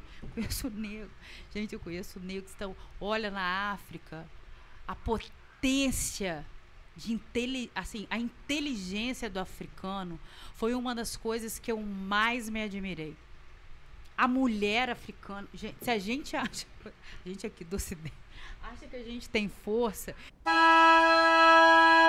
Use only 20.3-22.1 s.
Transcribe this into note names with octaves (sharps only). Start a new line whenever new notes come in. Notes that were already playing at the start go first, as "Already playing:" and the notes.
E4 E5 G#5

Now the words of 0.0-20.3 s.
Eu conheço negro. Gente, eu conheço negros que estão, olha na África, a potência de inteli assim, a inteligência do africano foi uma das coisas que eu mais me admirei. A mulher africana, gente, se a gente acha, a gente aqui do ocidente, acha que a gente tem força,